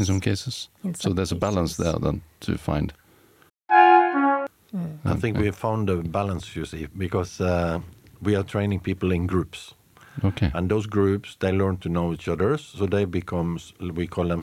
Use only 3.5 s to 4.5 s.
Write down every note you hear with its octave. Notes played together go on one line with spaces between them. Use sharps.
F4 F#5 G#5
C#4